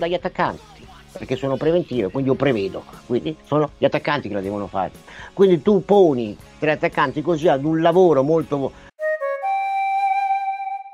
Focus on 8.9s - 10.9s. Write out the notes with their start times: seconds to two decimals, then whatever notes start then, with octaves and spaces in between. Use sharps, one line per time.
9.00 D#5
9.21 C#5
9.42 G5